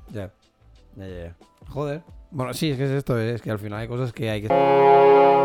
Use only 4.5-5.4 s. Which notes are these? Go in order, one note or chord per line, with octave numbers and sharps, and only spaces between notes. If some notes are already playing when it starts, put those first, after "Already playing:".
Already playing: C#3 F3
G#4